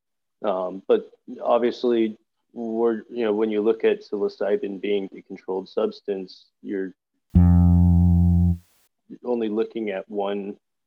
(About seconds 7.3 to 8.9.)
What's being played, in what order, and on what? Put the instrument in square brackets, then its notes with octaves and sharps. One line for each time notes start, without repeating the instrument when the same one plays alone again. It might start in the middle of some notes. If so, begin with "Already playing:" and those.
[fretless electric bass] F2